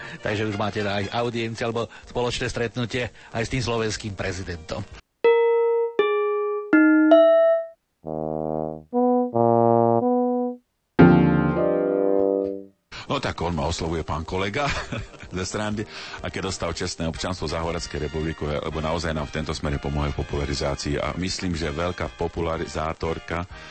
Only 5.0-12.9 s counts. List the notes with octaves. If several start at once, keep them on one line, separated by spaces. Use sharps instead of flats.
A#4
G#4
D#4
E5
D#2
B3
A#2
B3
D#2 D3 F3 C4
G2 F4 D5 D#5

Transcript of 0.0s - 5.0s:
Takže už máte aj audienciu alebo spoločné stretnutie aj s tým slovenským prezidentom.